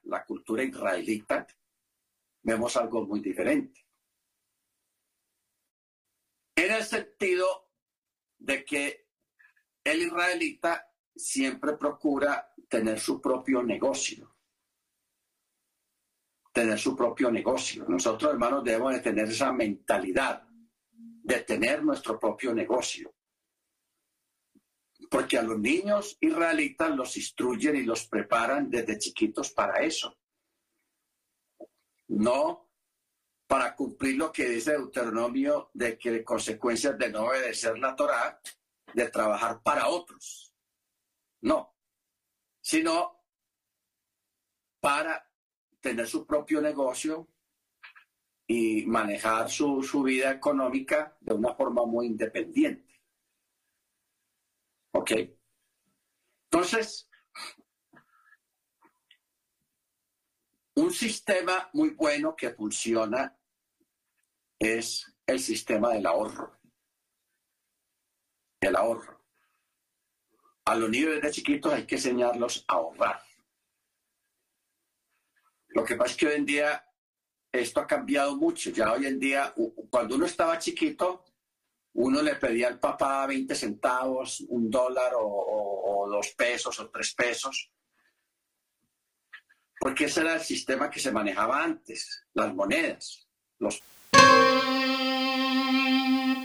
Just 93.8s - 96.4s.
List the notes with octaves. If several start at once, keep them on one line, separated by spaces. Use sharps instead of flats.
C4 C5 C#5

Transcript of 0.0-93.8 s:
la cultura israelita, vemos algo muy diferente. En el sentido de que el israelita siempre procura tener su propio negocio. Tener su propio negocio. Nosotros, hermanos, debemos de tener esa mentalidad de tener nuestro propio negocio. Porque a los niños israelitas los instruyen y los preparan desde chiquitos para eso. No para cumplir lo que dice Deuteronomio de que consecuencias de no obedecer la Torá de trabajar para otros. No, sino para tener su propio negocio y manejar su, su vida económica de una forma muy independiente. ¿Ok? Entonces, un sistema muy bueno que funciona es el sistema del ahorro el ahorro. A los niños de chiquitos hay que enseñarlos a ahorrar. Lo que pasa es que hoy en día esto ha cambiado mucho. Ya hoy en día, cuando uno estaba chiquito, uno le pedía al papá 20 centavos, un dólar o, dos pesos o tres pesos, porque ese era el sistema que se manejaba antes, las monedas, los